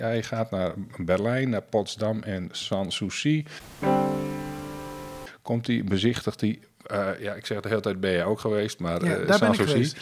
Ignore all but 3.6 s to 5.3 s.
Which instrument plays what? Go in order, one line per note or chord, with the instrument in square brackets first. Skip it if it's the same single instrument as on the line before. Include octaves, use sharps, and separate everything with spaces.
[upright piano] D3 G3 C4